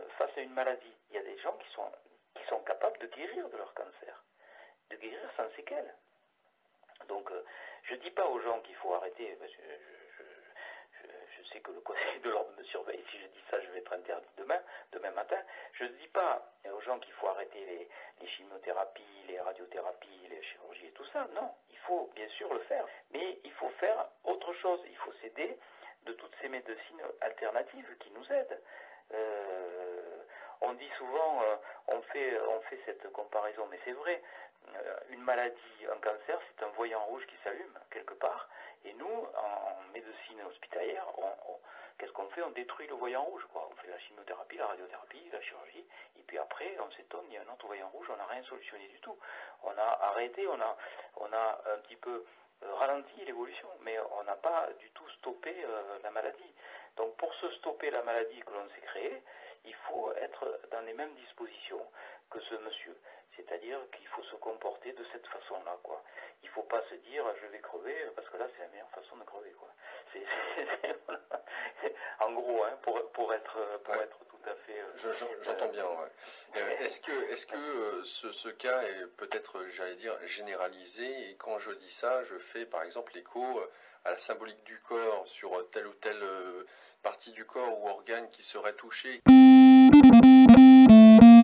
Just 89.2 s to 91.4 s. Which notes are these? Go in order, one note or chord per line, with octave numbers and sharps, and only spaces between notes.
C4
D4
C4
A#3
C4
A#3
C4
A3
A#3